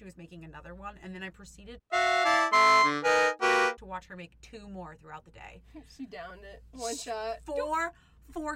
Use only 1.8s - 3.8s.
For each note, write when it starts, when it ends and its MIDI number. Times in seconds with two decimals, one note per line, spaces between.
1.93 2.20 66
1.93 2.20 76
1.93 2.39 77
2.25 2.45 64
2.25 2.45 74
2.25 2.45 81
2.53 2.79 57
2.53 2.79 76
2.53 2.86 84
2.84 2.98 50
3.04 3.29 63
3.04 3.29 70
3.04 3.28 71
3.04 3.29 80
3.42 3.68 58
3.42 3.66 66
3.42 3.68 67
3.42 3.68 71